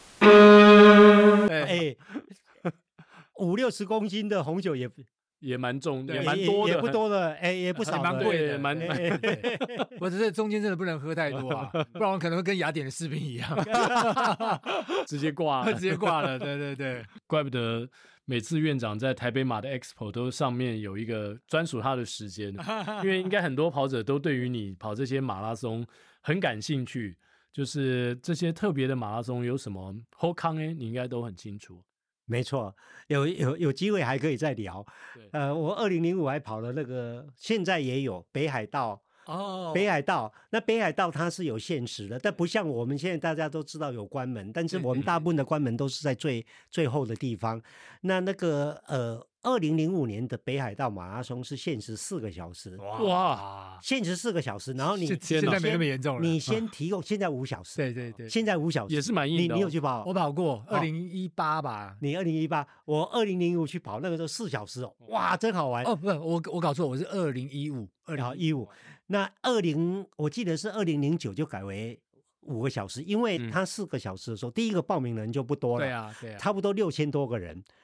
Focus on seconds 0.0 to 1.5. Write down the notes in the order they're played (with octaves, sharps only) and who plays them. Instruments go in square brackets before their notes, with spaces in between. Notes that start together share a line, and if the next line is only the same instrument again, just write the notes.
[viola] G#3